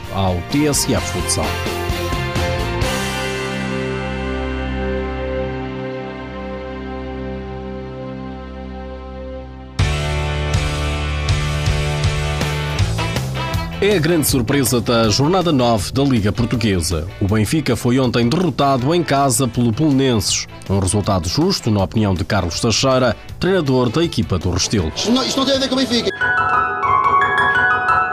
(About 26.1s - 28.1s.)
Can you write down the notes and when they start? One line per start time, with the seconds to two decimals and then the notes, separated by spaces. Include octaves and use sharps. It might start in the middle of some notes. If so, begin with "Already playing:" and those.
Already playing: G#6
26.21 F#6
26.37 E6
26.49 E6
26.53 D#6
26.83 C#6
26.88 C6
27.04 C#6
27.21 G#6
27.38 G#6
27.55 F#6
27.70 D#6
27.88 E6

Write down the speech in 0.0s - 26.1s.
ao TSF Futsal. É a grande surpresa da jornada 9 da Liga Portuguesa. O Benfica foi ontem derrotado em casa pelo Polonenses. Um resultado justo, na opinião de Carlos Teixeira, treinador da equipa do Restelo. Isto não, isto não tem a ver com o Benfica,